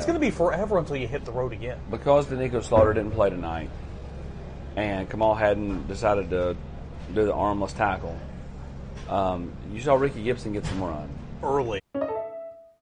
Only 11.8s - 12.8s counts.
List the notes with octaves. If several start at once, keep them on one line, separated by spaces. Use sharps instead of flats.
C#4
D#5
A4
E5